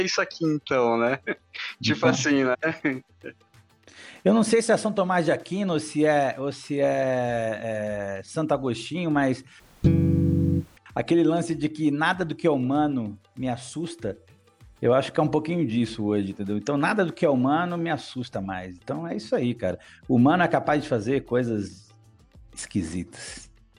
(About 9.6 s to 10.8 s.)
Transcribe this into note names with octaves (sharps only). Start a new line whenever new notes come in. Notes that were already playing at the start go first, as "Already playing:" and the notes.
F#2 C#3 E3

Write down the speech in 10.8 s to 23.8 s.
aquele lance de que nada do que é humano me assusta, eu acho que é um pouquinho disso hoje, entendeu? Então nada do que é humano me assusta mais. Então é isso aí, cara. O humano é capaz de fazer coisas esquisitas.